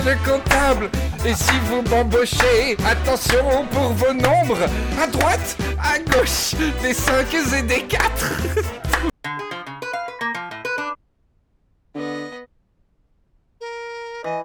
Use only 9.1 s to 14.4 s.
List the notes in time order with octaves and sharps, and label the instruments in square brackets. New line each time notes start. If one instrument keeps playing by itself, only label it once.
[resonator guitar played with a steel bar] D3
G#4
F3
C#3
B4
F5
B4
A#3
F3
A2
B4
D4
[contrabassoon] D3 [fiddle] B3 D#5
[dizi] A#4
[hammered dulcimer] E3 [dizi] D#5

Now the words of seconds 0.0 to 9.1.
le comptable. Et si vous m'embauchez, attention pour vos nombres. À droite, à gauche, des 5 et des 4. Tous